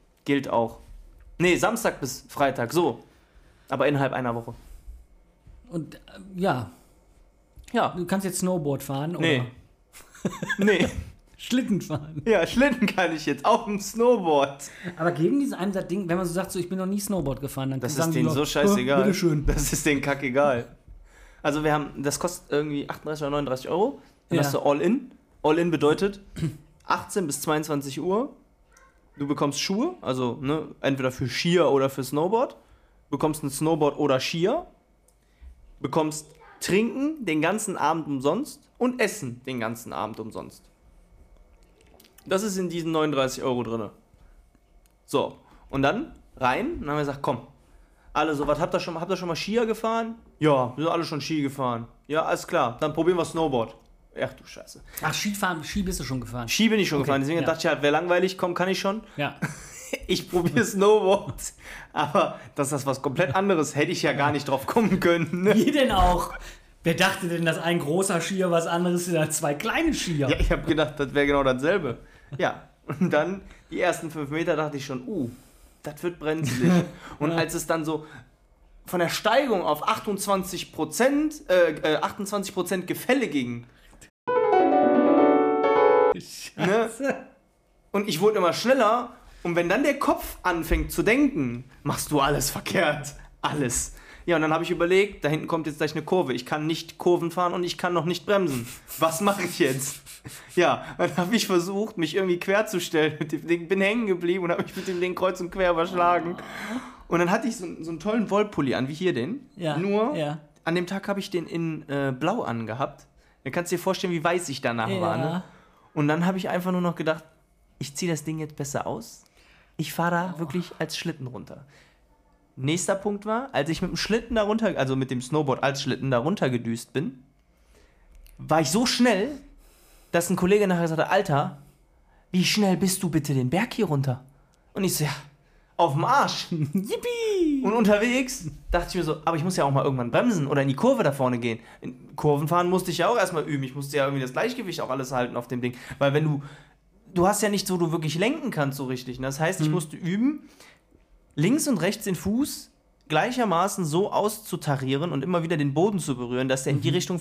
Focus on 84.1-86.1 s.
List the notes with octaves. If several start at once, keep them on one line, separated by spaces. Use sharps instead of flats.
B4
A4
G#4
F#4
C#4 E4
D4 F#4
B3 D4
B3 D4
C#4 E4
F#4 A4
A4 C#5
G#4 B4